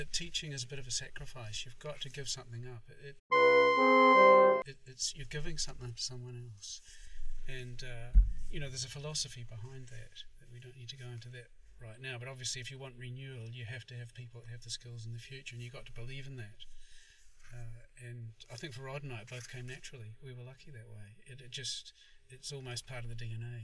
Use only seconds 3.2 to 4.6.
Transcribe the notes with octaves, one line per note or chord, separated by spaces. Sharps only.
C#2 B4 C6
C4 G#4
G#1 G3 C5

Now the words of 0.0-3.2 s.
that, teaching is a bit of a sacrifice. You've got to give something up. It,